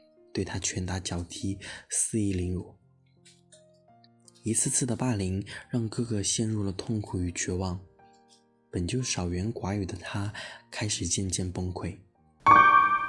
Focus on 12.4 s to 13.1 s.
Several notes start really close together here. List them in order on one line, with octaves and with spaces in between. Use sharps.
C#6 D6 G6